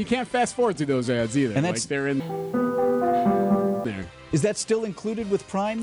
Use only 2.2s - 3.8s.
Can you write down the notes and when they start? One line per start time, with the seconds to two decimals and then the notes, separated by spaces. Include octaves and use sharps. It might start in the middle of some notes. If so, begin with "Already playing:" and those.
Already playing: E3
2.29 G4
2.54 B3
2.78 G4
3.01 F4
3.25 G3
3.50 G3